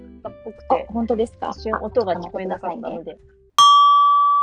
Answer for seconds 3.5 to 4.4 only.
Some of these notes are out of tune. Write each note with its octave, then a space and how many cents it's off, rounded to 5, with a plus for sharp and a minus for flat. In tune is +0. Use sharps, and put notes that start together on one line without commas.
D6 -35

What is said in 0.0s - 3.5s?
たっぽくあて、、本当ですか？一瞬音が聞こえなかったので、